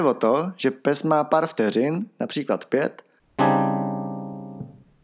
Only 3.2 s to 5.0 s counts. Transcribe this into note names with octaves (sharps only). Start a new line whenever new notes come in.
C#3 G3 C4 D4 D#4 G#5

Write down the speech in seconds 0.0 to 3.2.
o to, že pes má pár vteřin, například pět,